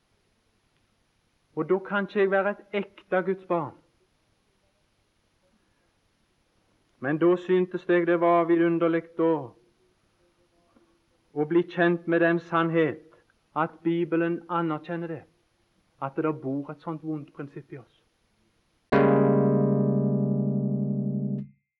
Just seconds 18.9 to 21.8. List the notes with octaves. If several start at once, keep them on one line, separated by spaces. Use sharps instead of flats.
C#3 G3 G#3 A#3